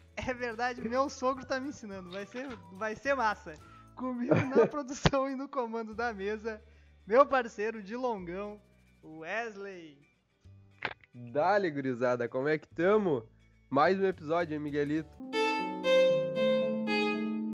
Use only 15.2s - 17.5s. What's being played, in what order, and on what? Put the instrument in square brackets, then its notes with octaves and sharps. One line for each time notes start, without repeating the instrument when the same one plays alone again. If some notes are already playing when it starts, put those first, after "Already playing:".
Already playing: [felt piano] C4
[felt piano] D#4 [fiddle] A4
[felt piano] F#3
[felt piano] F#3 [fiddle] C5
[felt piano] D#3
[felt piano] A3 [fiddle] C5
[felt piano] A3
[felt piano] D#4 [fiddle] G#4
[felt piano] A3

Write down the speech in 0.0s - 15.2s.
É verdade, meu sogro tá me ensinando, vai ser, vai ser massa. Comigo na produção e no comando da mesa, meu parceiro de longão, Wesley. Dale, gurizada, como é que tamo? Mais um episódio, hein, Miguelito?